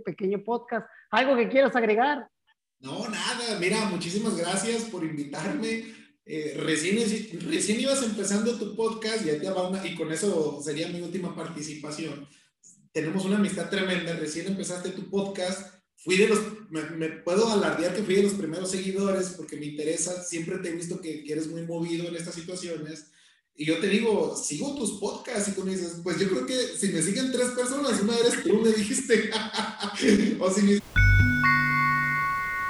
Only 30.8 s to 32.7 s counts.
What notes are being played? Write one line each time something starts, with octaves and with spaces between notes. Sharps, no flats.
G1 F#6 C#7
D3 B3
C#6 A#6 C7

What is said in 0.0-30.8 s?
pequeño podcast. ¿Algo que quieras agregar? No, nada, mira, muchísimas gracias por invitarme. Eh, recién, recién ibas empezando tu podcast y, y con eso sería mi última participación. Tenemos una amistad tremenda, recién empezaste tu podcast, fui de los, me, puedo alardear que fui de los primeros seguidores porque me interesa, siempre te he visto que, que eres muy movido en estas situaciones y yo te digo, sigo tus podcasts y tú me dices, pues yo creo que si me siguen tres personas, una eres tú, me dijiste. o si mis